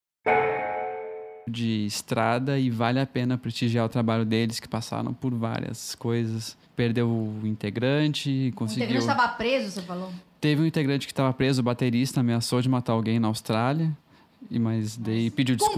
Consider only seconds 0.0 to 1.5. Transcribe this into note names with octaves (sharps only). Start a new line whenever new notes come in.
A4 C5 D#5 F#5 G#5 A5